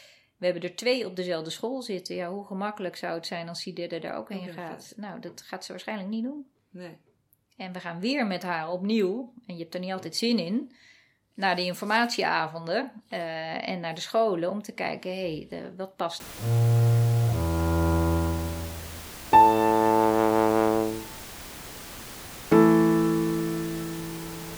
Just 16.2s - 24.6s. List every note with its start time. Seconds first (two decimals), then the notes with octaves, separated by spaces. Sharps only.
16.39 A#2
17.31 E2
19.33 A2 A5
22.51 E3 A3 A4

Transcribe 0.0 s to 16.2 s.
We hebben er twee op dezelfde school zitten. Ja, hoe gemakkelijk zou het zijn als die derde daar ook heen gaat? Nou, dat gaat ze waarschijnlijk niet doen. Nee. En we gaan weer met haar opnieuw, en je hebt er niet altijd zin in, naar de informatieavonden uh, en naar de scholen om te kijken, hé, hey, wat past